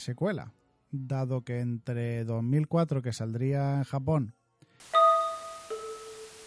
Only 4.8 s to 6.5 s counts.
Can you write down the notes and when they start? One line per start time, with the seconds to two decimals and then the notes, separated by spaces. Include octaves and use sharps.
4.94 E5 D#6
5.70 A4